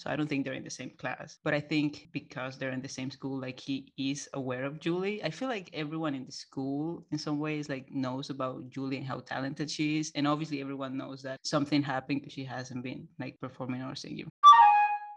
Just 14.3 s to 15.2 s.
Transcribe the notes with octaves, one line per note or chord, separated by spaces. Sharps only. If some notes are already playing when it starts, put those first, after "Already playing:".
D6
A#5
G#5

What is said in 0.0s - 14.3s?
So I don't think they're in the same class. But I think because they're in the same school, like he is aware of Julie. I feel like everyone in the school in some ways like knows about Julie and how talented she is. And obviously everyone knows that something happened because she hasn't been like performing or singing